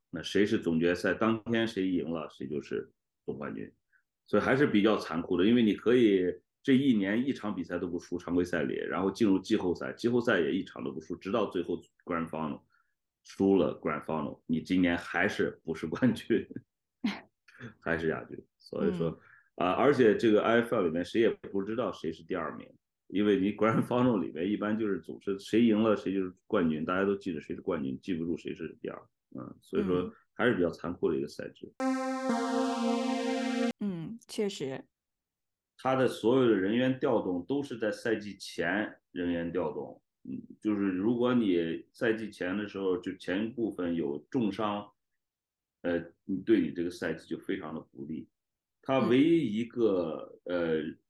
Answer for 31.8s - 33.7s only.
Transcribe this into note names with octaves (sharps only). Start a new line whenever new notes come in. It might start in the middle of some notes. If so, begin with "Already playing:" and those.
Already playing: C4
C4
A#3
A#3